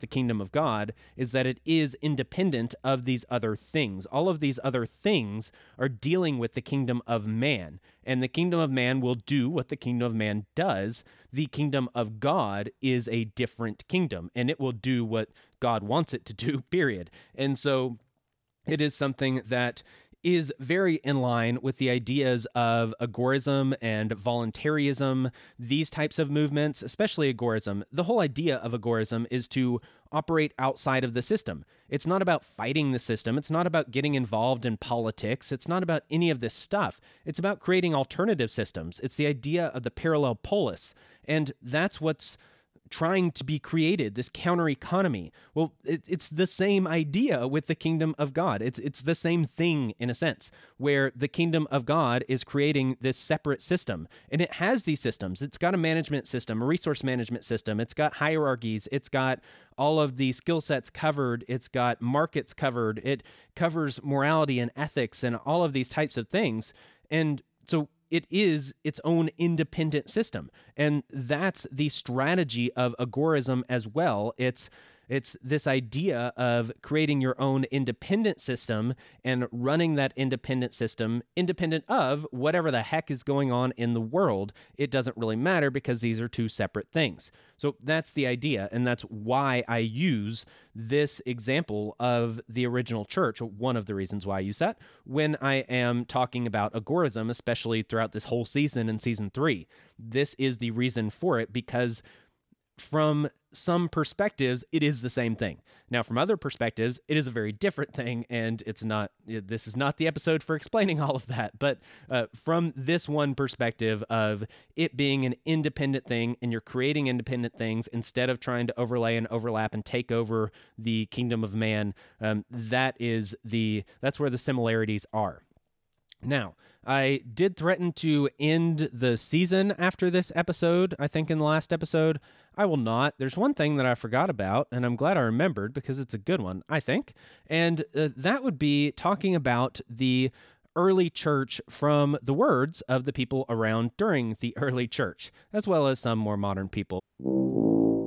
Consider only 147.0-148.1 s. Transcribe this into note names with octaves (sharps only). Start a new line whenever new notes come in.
C2
A1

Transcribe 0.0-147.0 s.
the kingdom of God is that it is independent of these other things. All of these other things are dealing with the kingdom of man, and the kingdom of man will do what the kingdom of man does. The kingdom of God is a different kingdom, and it will do what God wants it to do, period. And so it is something that is very in line with the ideas of agorism and voluntarism, these types of movements, especially agorism. The whole idea of agorism is to operate outside of the system. It's not about fighting the system. It's not about getting involved in politics. It's not about any of this stuff. It's about creating alternative systems. It's the idea of the parallel polis. And that's what's trying to be created, this counter economy. Well, it, it's the same idea with the kingdom of God. It's it's the same thing in a sense, where the kingdom of God is creating this separate system, and it has these systems. It's got a management system, a resource management system. It's got hierarchies. It's got all of the skill sets covered. It's got markets covered. It covers morality and ethics and all of these types of things. And so it is its own independent system. And that's the strategy of agorism as well. It's It's this idea of creating your own independent system and running that independent system independent of whatever the heck is going on in the world. It doesn't really matter because these are two separate things. So that's the idea. And that's why I use this example of the original church. One of the reasons why I use that when I am talking about agorism, especially throughout this whole season and season three. This is the reason for it because from some perspectives, it is the same thing. Now, from other perspectives, it is a very different thing, and it's not, this is not the episode for explaining all of that. But uh, from this one perspective of it being an independent thing, and you're creating independent things instead of trying to overlay and overlap and take over the kingdom of man, um, that is the, that's where the similarities are. Now, I did threaten to end the season after this episode, I think in the last episode. I will not. There's one thing that I forgot about, and I'm glad I remembered because it's a good one, I think. And uh, that would be talking about the early church from the words of the people around during the early church, as well as some more modern people.